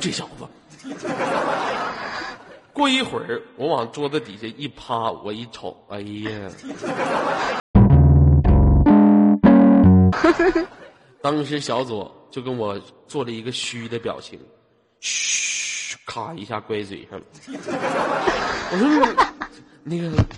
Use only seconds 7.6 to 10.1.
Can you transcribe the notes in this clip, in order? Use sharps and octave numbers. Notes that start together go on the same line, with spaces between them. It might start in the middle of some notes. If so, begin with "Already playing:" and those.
A1 G2 A#2 G3
D#2 C#3
F#1 C#2
G#3 B3 D4
G3 A#3 B3 C#4
F#2 F#3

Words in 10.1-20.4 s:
当时小左就跟我做了一个虚的表情，嘘，咔一下乖嘴上了。我说：“那个